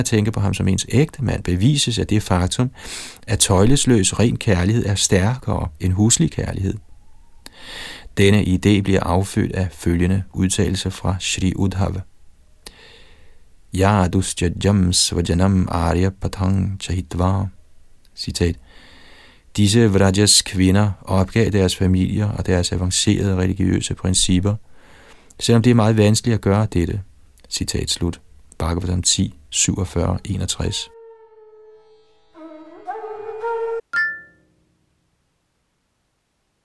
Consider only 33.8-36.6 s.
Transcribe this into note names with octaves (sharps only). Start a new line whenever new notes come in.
F6 A6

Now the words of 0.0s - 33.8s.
tænke på ham som ens ægte mand, bevises af det faktum, at tøjlesløs ren kærlighed er stærkere end huslig kærlighed. Denne idé bliver affødt af følgende udtalelse fra Sri Udhava. Yadusya jams vajanam arya patang chahitva. Citat. Disse vrajas kvinder opgav deres familier og deres avancerede religiøse principper– selvom det er meget vanskeligt at gøre dette. Citat slut. Bhagavatam 10, 47, 61.